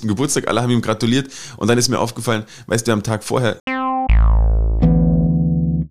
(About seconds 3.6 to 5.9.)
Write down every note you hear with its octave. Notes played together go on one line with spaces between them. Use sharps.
C4
A1
D2 E3 B3